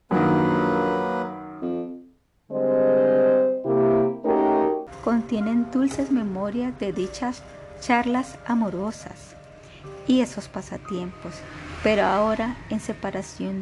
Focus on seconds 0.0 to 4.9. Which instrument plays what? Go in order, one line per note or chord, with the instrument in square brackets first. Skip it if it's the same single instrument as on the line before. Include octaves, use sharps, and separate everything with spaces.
[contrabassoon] A#1 [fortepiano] F#2 D#3 [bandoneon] F#3 A#3 B4
[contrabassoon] F2
[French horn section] D3 G3 G#3 C4 C5 D#5
C3 A#3 E4 G4
A3 C#4 D#4 F#4 G4 A#4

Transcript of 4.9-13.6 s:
contienen dulces memorias de dichas charlas amorosas y esos pasatiempos, pero ahora en separación